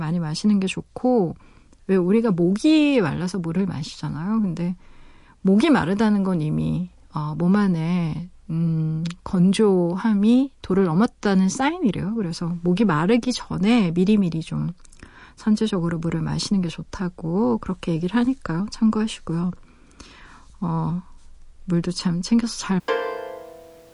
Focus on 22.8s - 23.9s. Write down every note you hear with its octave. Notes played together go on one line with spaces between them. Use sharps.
E3 A#3 A4 C5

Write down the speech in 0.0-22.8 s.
많이 마시는 게 좋고, 왜 우리가 목이 말라서 물을 마시잖아요. 근데 목이 마르다는 건 이미 어, 몸 안에 음, 건조함이 도를 넘었다는 사인이래요. 그래서 목이 마르기 전에 미리미리 좀 선제적으로 물을 마시는 게 좋다고 그렇게 얘기를 하니까요. 참고하시고요. 어, 물도 참 챙겨서 잘